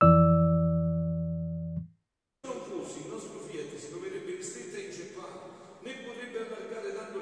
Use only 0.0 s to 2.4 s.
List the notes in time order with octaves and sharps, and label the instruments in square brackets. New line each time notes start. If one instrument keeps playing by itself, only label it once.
[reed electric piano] F2 E3 D5 E6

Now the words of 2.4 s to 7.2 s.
non fosse, il nostro fiat si troverebbe ristretto e inceppato, né potrebbe allargare tanto